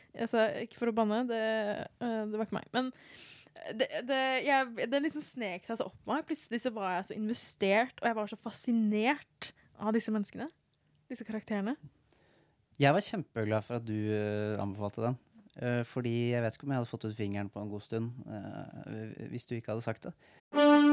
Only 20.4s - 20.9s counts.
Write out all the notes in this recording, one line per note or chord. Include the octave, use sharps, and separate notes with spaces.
D4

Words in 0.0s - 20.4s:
Altså, ikke for å banne, det, uh, det var ikke meg. Men det, det, jeg, den liksom snek seg så opp på meg. Plutselig så var jeg så investert, og jeg var så fascinert av disse menneskene. Disse karakterene. Jeg var kjempeglad for at du eh, anbefalte den. Eh, fordi jeg vet ikke om jeg hadde fått ut fingeren på en god stund eh, hvis du ikke hadde sagt det.